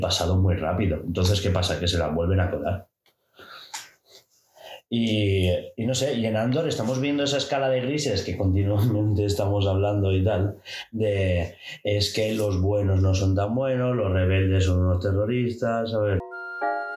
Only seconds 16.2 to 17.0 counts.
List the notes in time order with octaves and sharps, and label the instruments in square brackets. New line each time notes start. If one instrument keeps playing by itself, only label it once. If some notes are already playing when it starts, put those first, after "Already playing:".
Already playing: [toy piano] F#4 B4 F5 A#5
[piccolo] F6
[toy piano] D#4 G#4 D5 F5 G#5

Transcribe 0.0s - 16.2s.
pasado muy rápido. Entonces, ¿qué pasa? Que se la vuelven a colar. Y, no sé, y en Andor estamos viendo esa escala de grises que continuamente estamos hablando y tal, de es que los buenos no son tan buenos, los rebeldes son unos terroristas, ¿sabes?